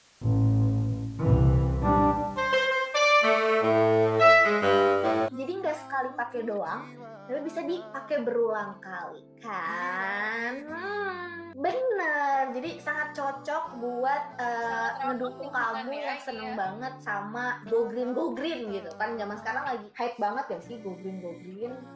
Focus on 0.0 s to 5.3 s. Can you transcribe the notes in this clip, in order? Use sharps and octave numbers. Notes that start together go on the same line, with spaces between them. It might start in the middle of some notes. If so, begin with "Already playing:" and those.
A1
C2 E3
G3 D4
C5
C5
C5
D5
A3
A2
E5
G#3
G2
A2